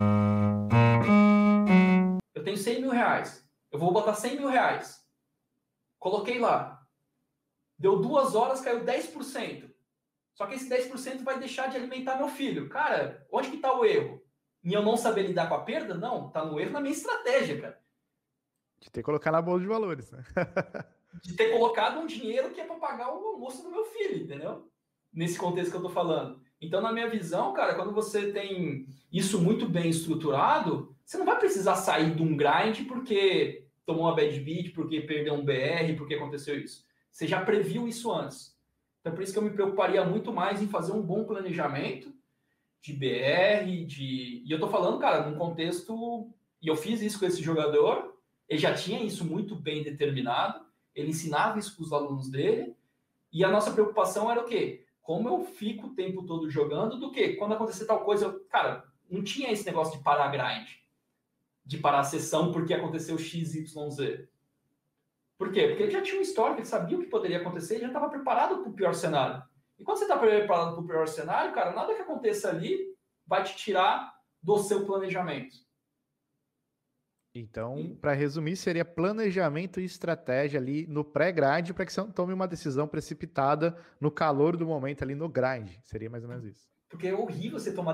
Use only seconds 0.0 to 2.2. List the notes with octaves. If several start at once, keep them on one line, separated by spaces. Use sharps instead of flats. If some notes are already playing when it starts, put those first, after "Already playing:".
Already playing: G#2
A#2
G#3
F#3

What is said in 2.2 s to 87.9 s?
Eu tenho 100 mil reais. Eu vou botar 100 mil reais. Coloquei lá. Deu duas horas, caiu 10%. Só que esse 10% vai deixar de alimentar meu filho. Cara, onde que está o erro? Em eu não saber lidar com a perda? Não, tá no erro na minha estratégia, cara. De ter colocado na bolsa de valores, né? de ter colocado um dinheiro que é para pagar o almoço do meu filho, entendeu? Nesse contexto que eu tô falando. Então, na minha visão, cara, quando você tem isso muito bem estruturado, você não vai precisar sair de um grind porque tomou uma bad beat, porque perdeu um BR, porque aconteceu isso. Você já previu isso antes. Então, por isso que eu me preocuparia muito mais em fazer um bom planejamento de BR, de. E eu tô falando, cara, num contexto. E eu fiz isso com esse jogador, ele já tinha isso muito bem determinado, ele ensinava isso para os alunos dele, e a nossa preocupação era o quê? Como eu fico o tempo todo jogando, do que quando acontecer tal coisa, eu, cara, não tinha esse negócio de parar grind, de parar a sessão porque aconteceu XYZ. Por quê? Porque ele já tinha um histórico, ele sabia o que poderia acontecer, ele já estava preparado para o pior cenário. E quando você está preparado para o pior cenário, cara, nada que aconteça ali vai te tirar do seu planejamento. Então, para resumir, seria planejamento e estratégia ali no pré-grind para que você não tome uma decisão precipitada no calor do momento ali no grind. Seria mais ou menos isso. Porque é horrível você tomar.